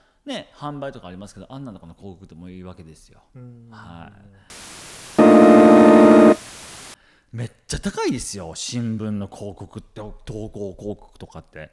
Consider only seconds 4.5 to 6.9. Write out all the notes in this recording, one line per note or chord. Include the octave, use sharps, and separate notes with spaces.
A3 A#3 D4 D#4 F4 D#5